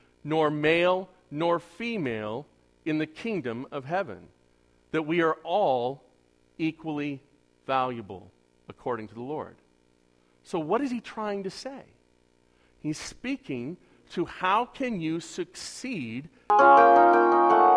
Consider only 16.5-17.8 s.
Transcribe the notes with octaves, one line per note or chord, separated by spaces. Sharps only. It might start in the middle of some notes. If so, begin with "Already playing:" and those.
Already playing: G#3 G#5
C#4 F4
A#3 G5
D#4
A#3 G5
D#4
A3 F#5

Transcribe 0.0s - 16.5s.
nor male nor female in the kingdom of heaven. That we are all equally valuable according to the Lord. So, what is he trying to say? He's speaking to how can you succeed